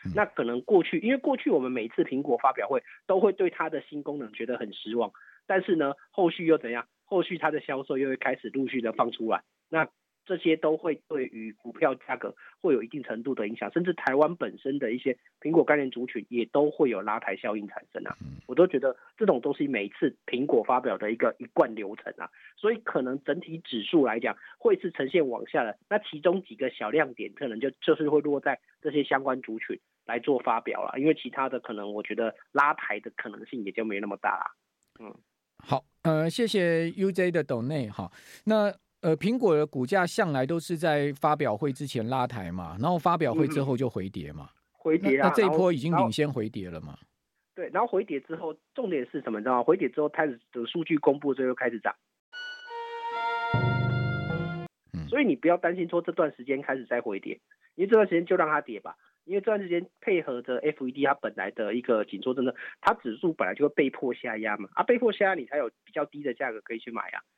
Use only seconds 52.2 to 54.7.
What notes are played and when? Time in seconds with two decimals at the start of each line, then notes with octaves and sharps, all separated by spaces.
52.33 F#6
52.68 A#4
53.12 F5
53.54 G1 B2
53.90 F5
54.30 E3 F4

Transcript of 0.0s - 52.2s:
那可能过去因为过去我们每一次苹果发表会都会对它的新功能觉得很失望。但是呢，后续又怎样？后续它的销售又会开始陆续的放出来，那这些都会对于股票价格会有一定程度的影响，甚至台湾本身的一些苹果概念族群也都会有拉抬效应产生啊。我都觉得这种都是每次苹果发表的一个一贯流程啊，所以可能整体指数来讲会是呈现往下的。那其中几个小亮点可能就就是会落在这些相关族群来做发表了，因为其他的可能我觉得拉抬的可能性也就没那么大了。嗯。好，呃，谢谢 UJ 的抖内哈。那呃，苹果的股价向来都是在发表会之前拉抬嘛，然后发表会之后就回跌嘛，嗯、回跌啊。那这一波已经领先回跌了嘛？对，然后回跌之后，重点是什么？你知道吗？回跌之后开始的数据公布之后又开始涨，